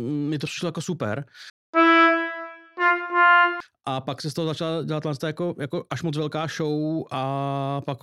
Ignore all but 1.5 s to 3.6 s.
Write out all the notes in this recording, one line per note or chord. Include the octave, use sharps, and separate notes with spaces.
E4
F4
F4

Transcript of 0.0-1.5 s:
mi to přišlo jako super.